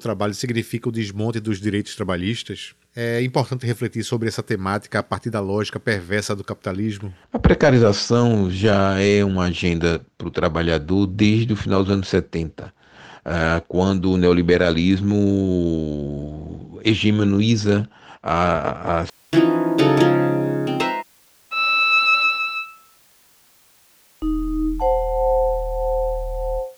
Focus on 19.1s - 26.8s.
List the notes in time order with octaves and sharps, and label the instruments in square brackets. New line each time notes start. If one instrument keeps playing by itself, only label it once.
[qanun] E3 F3 C#4 D#4
C#3 F#3 D#4 A4
F3 G#3
C4
B4 C5 E5 A#5
[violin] E6
[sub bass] D#1 [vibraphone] D#4
[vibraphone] C5 F#5 A5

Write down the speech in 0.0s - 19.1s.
trabalho significa o desmonte dos direitos trabalhistas? É importante refletir sobre essa temática a partir da lógica perversa do capitalismo. A precarização já é uma agenda para o trabalhador desde o final dos anos 70, ah, quando o neoliberalismo hegemoniza as